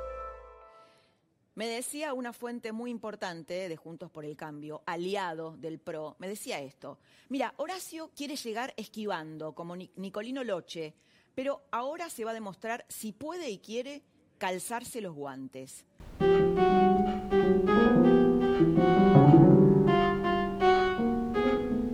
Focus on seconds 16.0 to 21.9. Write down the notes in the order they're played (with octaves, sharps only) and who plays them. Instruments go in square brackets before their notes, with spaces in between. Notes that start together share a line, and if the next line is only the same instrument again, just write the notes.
[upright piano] F3 [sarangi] G4
[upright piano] F3
[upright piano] F#3 [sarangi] F#4
[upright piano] G3
G3
G#3
[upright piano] G3 [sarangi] G4
[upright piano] F#3
G3
[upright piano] G#3 [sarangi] G#4
[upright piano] A#3
B3
F3
[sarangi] G4
G4
[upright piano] E3
[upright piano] F3 [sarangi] F#4
[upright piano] G3
C#3
D3
E3
F#3
G3
[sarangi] F4
[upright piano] G3 [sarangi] F4
[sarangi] F#4
[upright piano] A#3
[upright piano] B3 [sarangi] G#4
[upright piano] C4
B3
A3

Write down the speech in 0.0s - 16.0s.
Me decía una fuente muy importante de Juntos por el Cambio, aliado del PRO, me decía esto. Mira, Horacio quiere llegar esquivando, como Nicolino Loche, pero ahora se va a demostrar si puede y quiere calzarse los guantes.